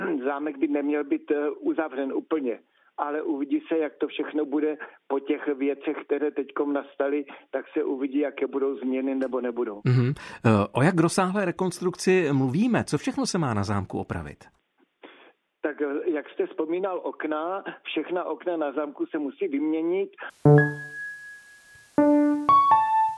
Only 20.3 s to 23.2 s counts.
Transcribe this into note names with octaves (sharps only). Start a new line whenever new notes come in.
D3
G#6
D4
C#6
A5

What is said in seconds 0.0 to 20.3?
zámek by neměl být eh, uzavřen úplně ale uvidí se, jak to všechno bude po těch věcech, které teď nastaly, tak se uvidí, jaké budou změny nebo nebudou. Mm-hmm. O jak rozsáhlé rekonstrukci mluvíme? Co všechno se má na zámku opravit? Tak eh, jak jste vzpomínal okna, všechna okna na zámku se musí vyměnit.